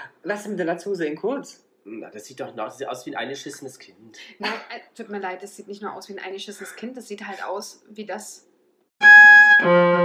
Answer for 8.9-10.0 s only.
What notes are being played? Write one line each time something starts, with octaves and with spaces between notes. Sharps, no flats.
G#5
F3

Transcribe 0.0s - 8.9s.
Was ist mit der Latzhose in kurz? Na, das sieht doch noch, das sieht aus wie ein eingeschissenes Kind. Nein, äh, tut mir leid, das sieht nicht nur aus wie ein eingeschissenes Kind, das sieht halt aus wie das.